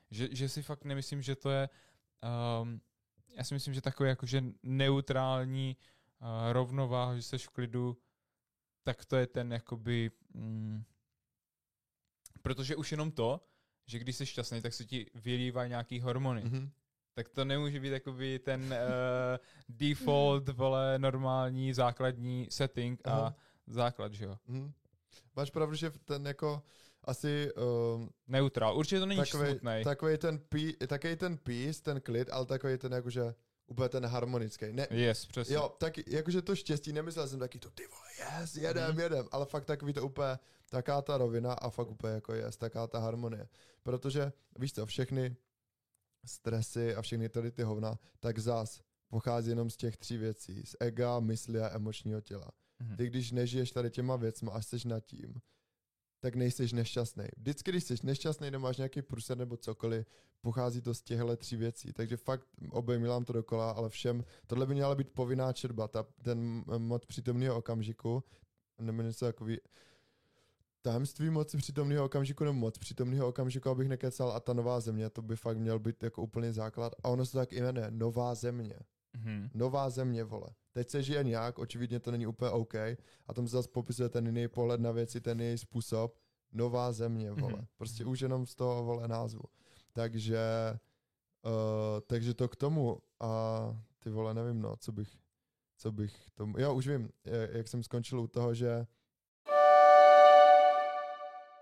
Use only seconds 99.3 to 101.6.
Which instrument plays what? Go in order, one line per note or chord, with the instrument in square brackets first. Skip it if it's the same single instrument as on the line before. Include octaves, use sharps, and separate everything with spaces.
[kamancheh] D5 F#5